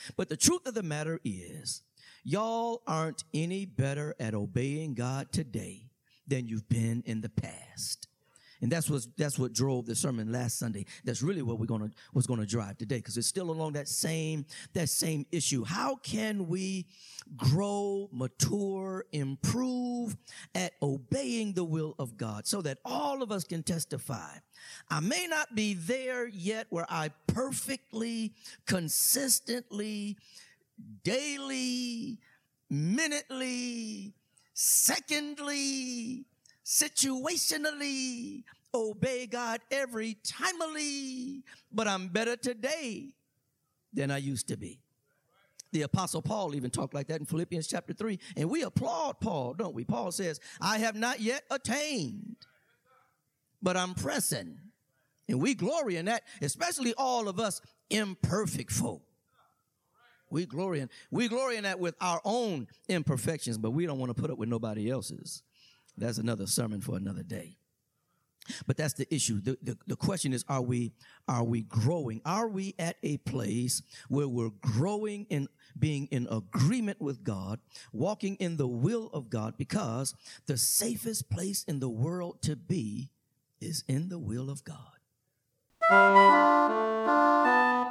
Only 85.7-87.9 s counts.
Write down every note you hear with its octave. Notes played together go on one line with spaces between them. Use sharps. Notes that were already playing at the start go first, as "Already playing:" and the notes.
E5
G3 F5
B5
D4 F4
A3
D4 F4
B3 A5